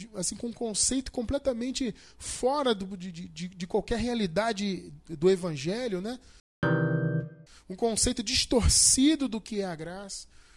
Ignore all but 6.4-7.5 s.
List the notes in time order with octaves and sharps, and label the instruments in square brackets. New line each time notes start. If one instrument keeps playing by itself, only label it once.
[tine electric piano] C3 D#3 E3 D5 G6